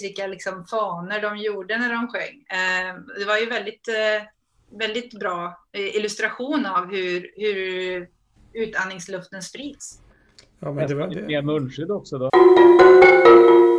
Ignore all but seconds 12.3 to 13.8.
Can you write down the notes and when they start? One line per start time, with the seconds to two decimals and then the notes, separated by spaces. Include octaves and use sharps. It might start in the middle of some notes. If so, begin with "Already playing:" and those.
12.33 F4 F#4 F#5
12.57 F4 F5
12.79 F#4 C5 F#5
13.02 G4 C5 G5
13.25 F4 A#4 F5
13.48 F4